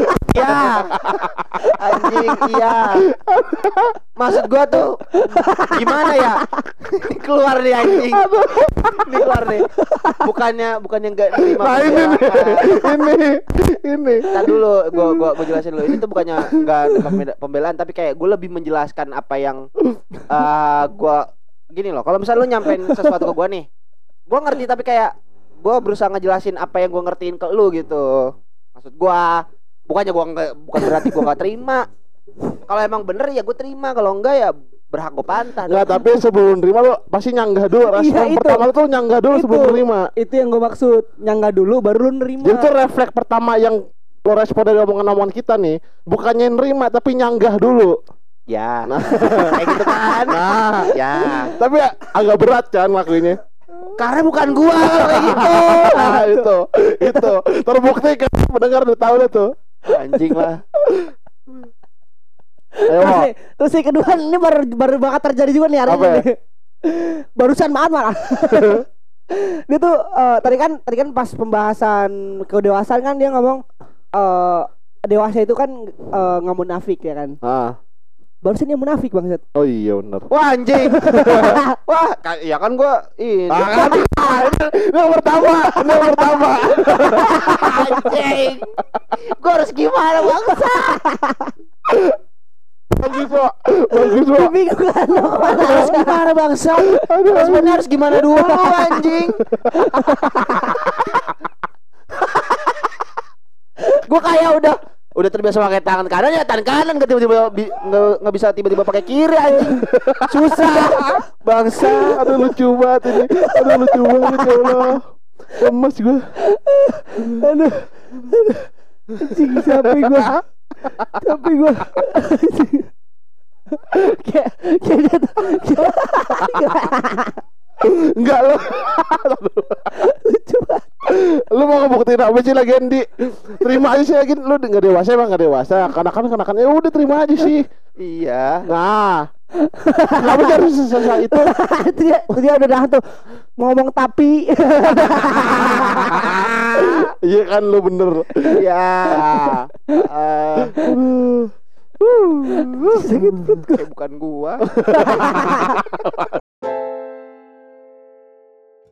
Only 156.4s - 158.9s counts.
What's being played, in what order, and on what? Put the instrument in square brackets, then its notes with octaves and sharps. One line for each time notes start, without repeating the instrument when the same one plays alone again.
[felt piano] C4 A4 C5 E5 G#5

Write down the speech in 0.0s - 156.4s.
Ya, anjing, iya. Maksud gua tuh gimana ya? Ini keluar nih anjing. Ini keluar nih. Bukannya bukannya enggak terima Nah ini nih, pembelaan. ini, ini. Ntar dulu, gua gua gua jelasin dulu. Ini tuh bukannya enggak pembela- pembelaan, tapi kayak gue lebih menjelaskan apa yang eh gua gini loh. Kalau misalnya lu nyampein sesuatu ke gua nih, gua ngerti tapi kayak gua berusaha ngejelasin apa yang gua ngertiin ke lu gitu. Maksud gua bukannya gua nggak bukan berarti gua nggak terima. Kalau emang bener ya gue terima, kalau enggak ya berhak gue pantah. Enggak, tapi sebelum nerima lu pasti nyanggah dulu. Respon Iya, itu. pertama tuh nyanggah dulu Itu. sebelum nerima. itu yang gue maksud nyangga dulu baru lu nerima Jadi tuh refleks pertama yang lo respon dari omongan-omongan kita nih bukannya nerima tapi nyanggah dulu. Ya, kayak gitu kan. Nah, Ya, tapi agak berat kan lakuinnya. Karena bukan gua kayak gitu. Nah, itu, itu terbukti kan pendengar udah tahu tuh. Anjing lah. Ayo, terus, nih, terus yang kedua ini baru baru banget terjadi juga nih hari Apa ini ya? barusan banget malah dia tuh eh, tadi kan tadi kan pas pembahasan kedewasaan kan dia ngomong eh dewasa itu kan eh, nggak munafik ya kan Ah, barusan dia munafik bangsat oh iya bener. Wah anjing. Wah, ya kan gua ini. Ah, kan? Yang pertama, yang pertama. anjing. Gua harus gimana bangsa? Kan lo ke mana Harus gimana bangsa? Responnya harus gimana dulu anjing? gua kayak udah udah terbiasa pakai tangan kanan ya tangan kanan nggak tiba-tiba nggak bisa tiba-tiba pakai kiri anjing susah bangsa Aduh lucu banget ini. Aduh lucu banget ya Allah. Lemes gue. aduh anjing capek gua capek gua kayak kayak Enggak lo. lucu banget lu mau ngebuktiin apa sih lagi Andi? Terima aja sih lagi lu nggak dewasa emang nggak dewasa. Kanakan kanakan ya udah terima aja sih. iya Nah, kamu harus selesai itu. itu dia dia udah nahan tuh ngomong tapi Iya kan lu bener. iya Eh, Aduh. sakit perut gua kayak bukan gua